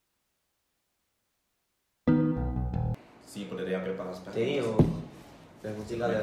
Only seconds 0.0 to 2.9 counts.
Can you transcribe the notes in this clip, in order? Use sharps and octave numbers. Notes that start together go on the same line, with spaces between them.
D#3 B3
B1
B1
D#1